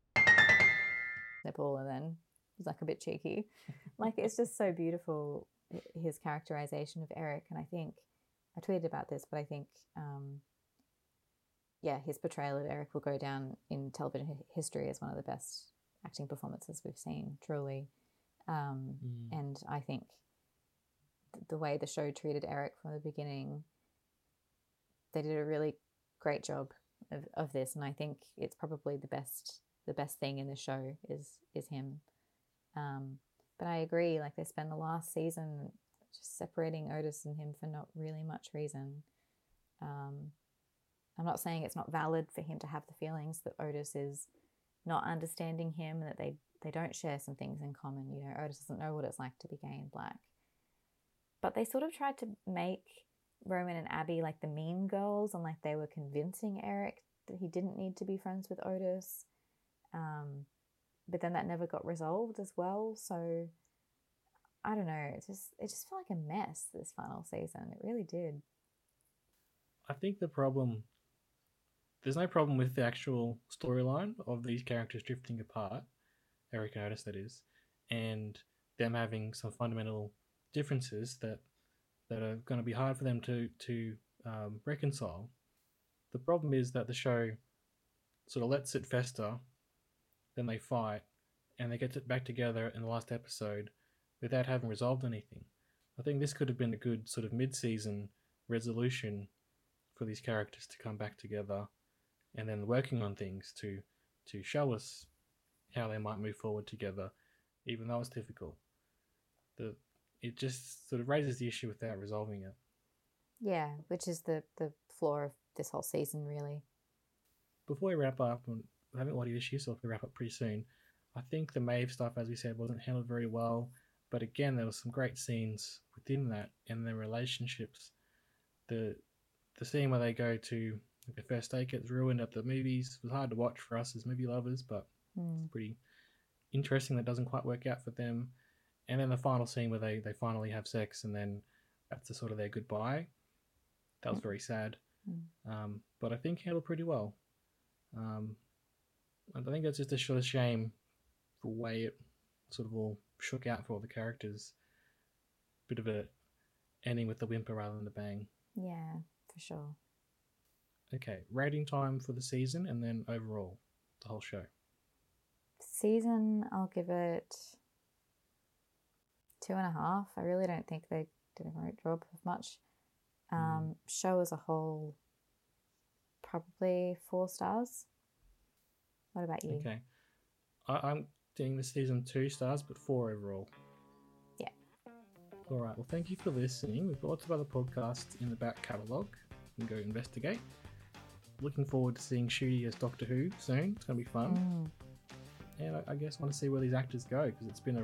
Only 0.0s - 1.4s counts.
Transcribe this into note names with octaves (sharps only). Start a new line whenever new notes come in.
C7
A#6
A6
B6
C7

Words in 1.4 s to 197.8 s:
nipple and then he's like a bit cheeky. like it's just so beautiful his characterization of Eric and I think I tweeted about this, but I think um, yeah, his portrayal of Eric will go down in television history as one of the best acting performances we've seen, truly. Um, And I think th- the way the show treated Eric from the beginning, they did a really great job of, of this, and I think it's probably the best the best thing in the show is is him. Um, but I agree, like they spend the last season just separating Otis and him for not really much reason. Um, I'm not saying it's not valid for him to have the feelings that Otis is not understanding him and that they, they don't share some things in common. You know, Otis doesn't know what it's like to be gay and black. But they sort of tried to make Roman and Abbi like the mean girls and like they were convincing Eric that he didn't need to be friends with Otis. Um, but then that never got resolved as well. So I don't know. It just it just felt like a mess this final season. It really did. I think the problem there's no problem with the actual storyline of these characters drifting apart, Eric and Otis that is, and them having some fundamental differences that that are going to be hard for them to to um, reconcile. The problem is that the show sort of lets it fester, then they fight, and they get it back together in the last episode without having resolved anything. I think this could have been a good sort of mid-season resolution for these characters to come back together and then working on things to to show us how they might move forward together even though it's difficult. The it just sort of raises the issue without resolving it. Yeah, which is the the flaw of this whole season, really. before we wrap up and we haven't a lot of issues so if we wrap up pretty soon i think the Maeve stuff as we said wasn't handled very well. But again there was some great scenes within that and their relationships. The the scene where they go to the first take gets ruined at the movies. It was hard to watch for us as movie lovers, but it's pretty interesting that doesn't quite work out for them. And then the final scene where they, they finally have sex and then that's a sort of their goodbye. That was very sad. Um, but I think handled pretty well. Um, I think that's just a sort of shame the way it sort of all shook out for all the characters. Bit of a ending with the whimper rather than the bang. Yeah, for sure. Okay, rating time for the season and then overall, the whole show. Season, I'll give it two and a half. I really don't think they did a great job of much. Um, Show as a whole, probably four stars. What about you? Okay. I, I'm doing the season two stars, but four overall. Yeah. All right. Well, thank you for listening. We've got lots of other podcasts in the back catalogue. You can go investigate. Looking forward to seeing Ncuti as Doctor Who soon. It's going to be fun. And I, I guess want to see where these actors go because it's been a